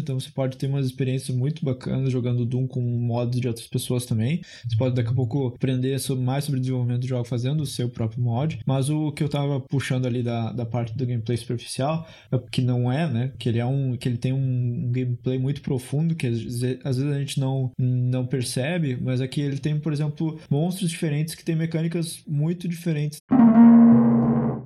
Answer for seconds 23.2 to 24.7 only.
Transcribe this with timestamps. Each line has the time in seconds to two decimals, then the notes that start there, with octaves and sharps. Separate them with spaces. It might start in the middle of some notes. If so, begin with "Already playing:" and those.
23.31 D2 C4
23.39 A#3
23.47 A3
23.54 A#3
23.62 D2
23.92 C3
24.23 D2